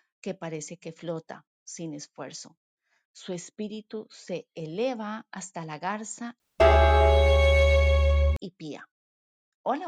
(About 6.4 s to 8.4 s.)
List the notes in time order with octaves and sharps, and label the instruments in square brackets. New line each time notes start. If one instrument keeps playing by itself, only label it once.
[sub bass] D2 [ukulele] G4 G#4 E5 [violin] C#5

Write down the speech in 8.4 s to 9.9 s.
y pía. Hola,